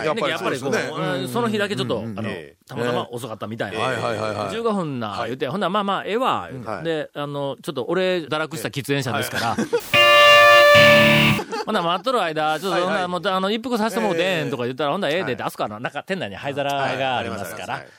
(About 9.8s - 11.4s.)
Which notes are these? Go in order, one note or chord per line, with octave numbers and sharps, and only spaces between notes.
F4 D5
D2 A2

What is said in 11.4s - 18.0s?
ほんなら待っとる間、ちょっと、はいはいほんならもう、あの、一服させてもうてんとか言ったら、ほんならええでって、はいあそこはな、中、店内に灰皿がありますから。